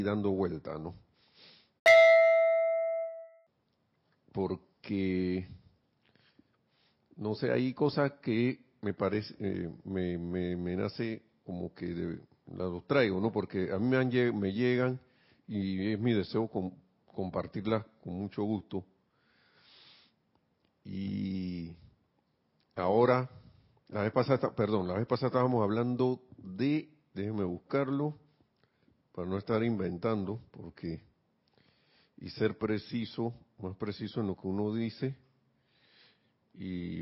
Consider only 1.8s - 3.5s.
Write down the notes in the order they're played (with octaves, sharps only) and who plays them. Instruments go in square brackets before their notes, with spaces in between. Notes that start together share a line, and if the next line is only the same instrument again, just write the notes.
[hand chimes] E5 B6 C7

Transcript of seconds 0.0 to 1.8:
dando vuelta, ¿no?